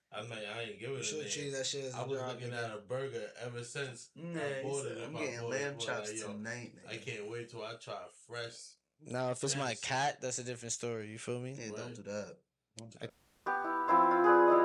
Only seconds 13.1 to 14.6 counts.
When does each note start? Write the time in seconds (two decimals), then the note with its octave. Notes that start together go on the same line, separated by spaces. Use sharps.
13.46 B3 G4
13.64 E4
13.88 F3 C4 E4 C5
14.11 F4
14.24 G#4 B4 D5
14.48 G3 E4 D#5